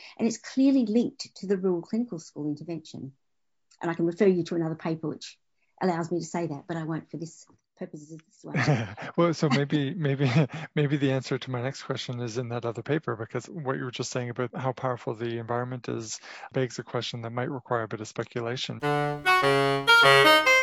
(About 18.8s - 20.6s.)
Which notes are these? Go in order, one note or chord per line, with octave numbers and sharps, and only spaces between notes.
D3
F#4
C#3
A#4
C#3
D#4
C5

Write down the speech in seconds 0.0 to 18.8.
And it's clearly linked to the rural clinical school intervention. And I can refer you to another paper which allows me to say that, but I won't for this purposes as well. well, so maybe maybe maybe the answer to my next question is in that other paper because what you were just saying about how powerful the environment is begs a question that might require a bit of speculation.